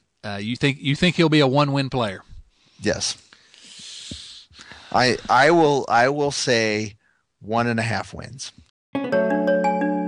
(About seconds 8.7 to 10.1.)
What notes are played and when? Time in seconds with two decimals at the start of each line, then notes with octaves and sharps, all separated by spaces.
8.95 C#4
9.04 B3
9.12 F#3 A3 C#5
9.30 D4
9.47 C#5
9.64 G#5
9.81 D4